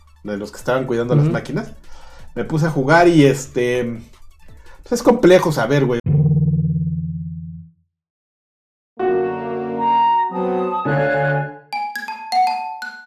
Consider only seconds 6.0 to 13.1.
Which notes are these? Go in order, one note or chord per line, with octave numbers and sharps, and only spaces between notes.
F2 D3 E3
F#2 D3 A#3 F#4
A#5
F#3 B3 C4 A5 D#6
D2 D3 C#5 F5 G#5 F#6
G#5
G#6
A5
F#5
A5
F#6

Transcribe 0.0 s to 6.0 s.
de los que estaban cuidando las máquinas. Me puse a jugar y este... pues es complejo saber, güey.